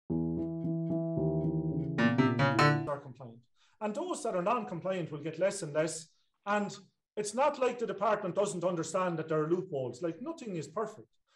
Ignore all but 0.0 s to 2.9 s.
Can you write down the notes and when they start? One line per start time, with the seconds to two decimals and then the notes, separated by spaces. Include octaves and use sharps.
0.10 E2
0.37 E3
0.64 E3
0.90 E3
1.17 D#2
1.44 E3
1.71 C#3
1.98 A#2 B3
2.18 C3
2.25 A#2
2.39 C#3
2.52 E4
2.59 D3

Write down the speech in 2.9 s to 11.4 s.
are compliant. And those that are non compliant will get less and less. And it's not like the department doesn't understand that there are loopholes, like nothing is perfect.